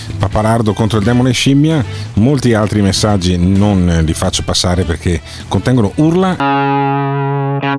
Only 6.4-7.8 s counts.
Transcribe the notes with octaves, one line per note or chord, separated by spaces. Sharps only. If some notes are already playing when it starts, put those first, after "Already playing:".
Already playing: C#3
C#3